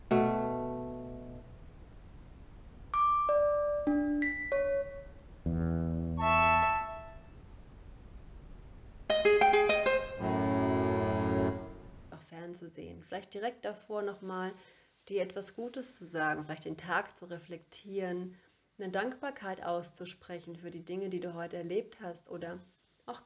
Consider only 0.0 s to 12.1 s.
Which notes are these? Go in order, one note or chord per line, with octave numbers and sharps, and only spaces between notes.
B2 A3
D6
D5
D4
B6
C#5
E2
E5 A5 C#6
D#5
G#4
G5
G#4
D#5
C5
F#2 A2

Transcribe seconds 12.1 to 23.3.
auch fernzusehen. Vielleicht direkt davor nochmal dir etwas Gutes zu sagen, vielleicht den Tag zu reflektieren, eine Dankbarkeit auszusprechen für die Dinge, die du heute erlebt hast oder auch